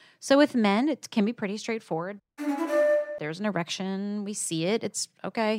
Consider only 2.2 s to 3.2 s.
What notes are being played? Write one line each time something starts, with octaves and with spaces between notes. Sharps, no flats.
D4
C#4
E4
D5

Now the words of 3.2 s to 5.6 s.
There's an erection, we see it. It's okay.